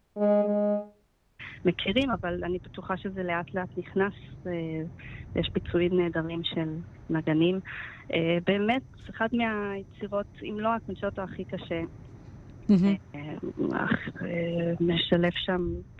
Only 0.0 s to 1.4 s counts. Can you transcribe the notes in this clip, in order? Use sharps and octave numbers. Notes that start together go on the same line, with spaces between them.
G#3
G#3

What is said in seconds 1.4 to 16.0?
מכירים, אבל אני בטוחה שזה לאט לאט נכנס, אה, ויש ביצועים נהדרים של נגנים. אה, באמת, אחת מהיצירות, אם לא הקונצ'רטו הכי קשה, mm-hmm. משלב שם